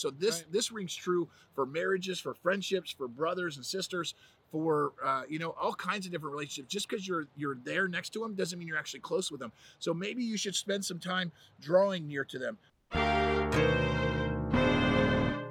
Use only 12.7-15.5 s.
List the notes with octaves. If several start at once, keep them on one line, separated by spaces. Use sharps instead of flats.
D2 G4 A#4 F5
B2 D#3 A#4 C5 C#5
D1 F2 G#3 B3 D4 C5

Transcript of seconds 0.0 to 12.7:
So this Right. this rings true for marriages, for friendships, for brothers and sisters, for uh, you know all kinds of different relationships. Just because you're you're there next to them doesn't mean you're actually close with them. So maybe you should spend some time drawing near to them.